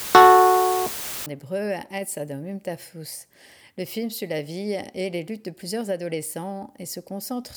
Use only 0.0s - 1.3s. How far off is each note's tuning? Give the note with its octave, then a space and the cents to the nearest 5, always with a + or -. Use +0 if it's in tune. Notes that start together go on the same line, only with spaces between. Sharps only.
F#4 -10 A4 +0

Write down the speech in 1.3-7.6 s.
hébreu Etz Adomim Tafus. Le film suit la vie et les luttes de plusieurs adolescents et se concentre